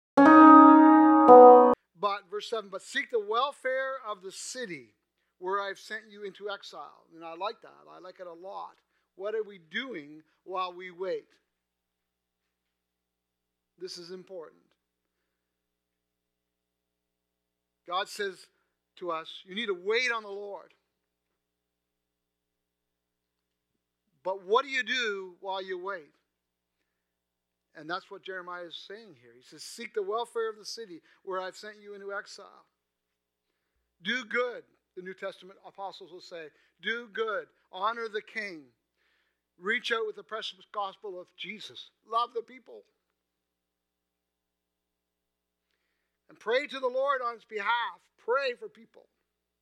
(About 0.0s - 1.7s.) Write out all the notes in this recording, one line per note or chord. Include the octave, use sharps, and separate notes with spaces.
C#4
D#4
B3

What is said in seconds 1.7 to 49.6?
But, verse 7, but seek the welfare of the city where I've sent you into exile. And I like that. I like it a lot. What are we doing while we wait? This is important. God says to us, you need to wait on the Lord. But what do you do while you wait? And that's what Jeremiah is saying here. He says, Seek the welfare of the city where I've sent you into exile. Do good, the New Testament apostles will say. Do good. Honor the king. Reach out with the precious gospel of Jesus. Love the people. And pray to the Lord on his behalf. Pray for people.